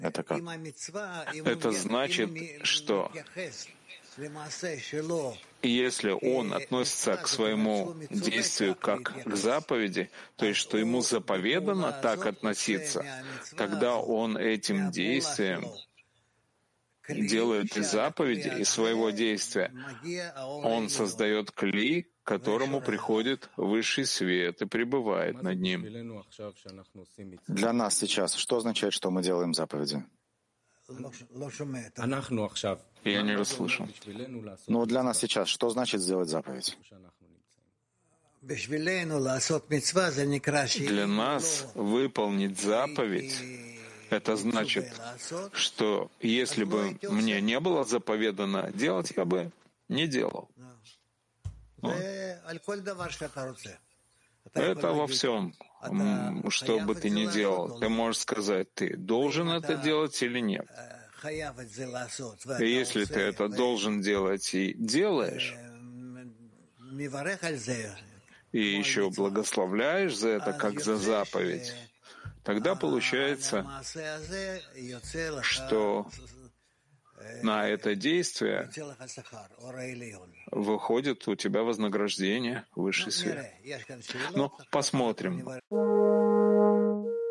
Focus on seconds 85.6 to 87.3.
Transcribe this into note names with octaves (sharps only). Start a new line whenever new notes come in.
G#3 A#4
A#4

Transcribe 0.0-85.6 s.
Это как? Это значит, что если он относится к своему действию как к заповеди, то есть что ему заповедано так относиться, тогда он этим действием делает из заповеди, из своего действия, он создает кли, к которому приходит высший свет и пребывает над ним. Для нас сейчас что означает, что мы делаем заповеди? Я не расслышал. Но для нас сейчас что значит сделать заповедь? Для нас выполнить заповедь— это значит, что если бы мне не было заповедано делать, я бы не делал. Вот. Это во всем, что бы ты ни делал. Ты можешь сказать, ты должен это делать или нет. И если ты это должен делать и делаешь, и еще благословляешь за это, как за заповедь, тогда получается, что на это действие выходит у тебя вознаграждение, высший свет. Ну, посмотрим.